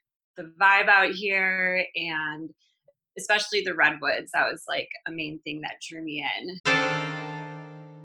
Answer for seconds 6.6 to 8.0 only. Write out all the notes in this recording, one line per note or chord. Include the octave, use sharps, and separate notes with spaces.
D#3 D4 A4 C5 F5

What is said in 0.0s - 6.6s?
the vibe out here and especially the redwoods that was like a main thing that drew me in.